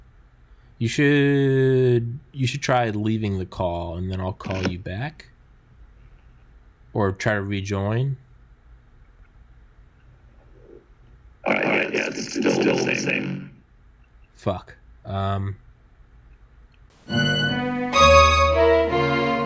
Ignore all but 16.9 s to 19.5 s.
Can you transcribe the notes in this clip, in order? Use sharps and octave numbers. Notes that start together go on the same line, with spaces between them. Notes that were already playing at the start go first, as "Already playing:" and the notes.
G1 A#2 F#6
B3
D#2 C#5 C#6 D#6
E4 A#4
C#3 A#3 F4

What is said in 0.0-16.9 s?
you should. You should try leaving the call, and then I'll call you back, or try to rejoin. Alright, yeah, it's, it's still, still the same. Fuck. Um.